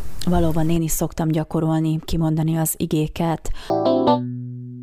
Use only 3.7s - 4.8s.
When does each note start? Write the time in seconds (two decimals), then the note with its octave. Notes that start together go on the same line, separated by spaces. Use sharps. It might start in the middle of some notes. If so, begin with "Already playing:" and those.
Already playing: A2 E3 D4 E4 F#4 G4
3.85 C4 E4
4.07 B2 B3 D4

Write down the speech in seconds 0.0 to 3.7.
Valóban én is szoktam gyakorolni, kimondani az igéket,